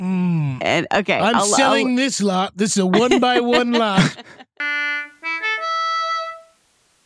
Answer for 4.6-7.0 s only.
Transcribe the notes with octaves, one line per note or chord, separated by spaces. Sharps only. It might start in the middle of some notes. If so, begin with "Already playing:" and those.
Already playing: D4
E4
A4
E5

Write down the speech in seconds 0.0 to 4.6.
Mm. And okay, I'm I'll- selling this lot. This is a one by one lot